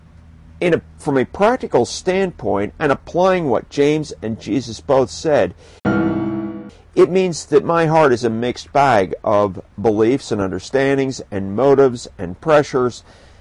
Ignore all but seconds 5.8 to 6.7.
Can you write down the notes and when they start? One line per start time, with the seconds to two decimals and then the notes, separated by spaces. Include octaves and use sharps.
5.85 C2 G#2 E3 E4 F6